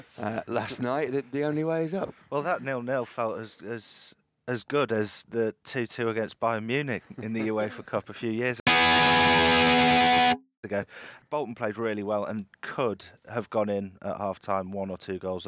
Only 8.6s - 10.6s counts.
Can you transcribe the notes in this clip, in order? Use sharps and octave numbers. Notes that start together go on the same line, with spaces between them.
B3 G#4